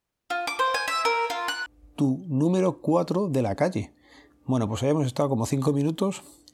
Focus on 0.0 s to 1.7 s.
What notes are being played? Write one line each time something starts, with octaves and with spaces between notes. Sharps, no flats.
F4
D6
C5
G#5
E5
A#4
F4
F#6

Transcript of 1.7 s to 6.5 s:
tu número 4 de la calle. Bueno, pues habíamos estado como 5 minutos.